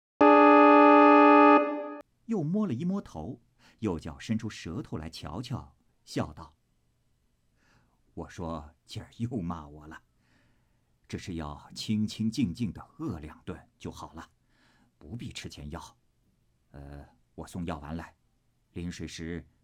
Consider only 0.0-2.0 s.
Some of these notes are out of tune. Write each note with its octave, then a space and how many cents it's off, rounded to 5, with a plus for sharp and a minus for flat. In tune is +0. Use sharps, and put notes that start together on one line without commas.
D4 +0 G#4 +0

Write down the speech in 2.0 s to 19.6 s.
又摸了一摸头，又叫伸出舌头来瞧瞧，笑道。我说今儿又骂我了，只是要清清静静的饿两顿就好了，不必吃前药。呃，我送药丸来，临睡时